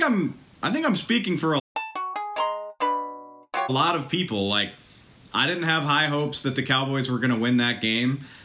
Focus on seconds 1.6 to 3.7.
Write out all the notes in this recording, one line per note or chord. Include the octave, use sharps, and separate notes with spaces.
A5
F#4
G#4
G#3 A#5 C6
B2 D4 B4 B5
F#3 F4 G4 C#5